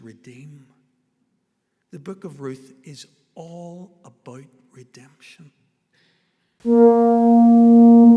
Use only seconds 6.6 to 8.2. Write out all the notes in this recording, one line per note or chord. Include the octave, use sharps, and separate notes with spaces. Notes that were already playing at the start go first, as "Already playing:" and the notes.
A#3